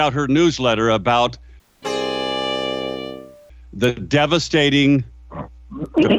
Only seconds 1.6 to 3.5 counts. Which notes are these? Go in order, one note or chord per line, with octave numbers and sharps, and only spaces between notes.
C2 C4 G#4 D5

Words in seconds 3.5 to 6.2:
the devastating the